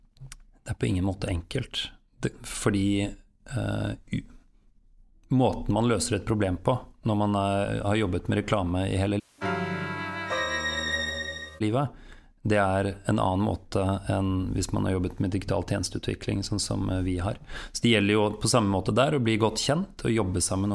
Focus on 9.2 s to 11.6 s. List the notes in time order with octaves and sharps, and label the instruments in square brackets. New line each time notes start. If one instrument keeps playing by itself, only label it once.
[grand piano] G2 F#3 F5 [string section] D3 F3 [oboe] E4
[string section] D#2 C#5 [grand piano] C5 D#5 D6 [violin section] A#6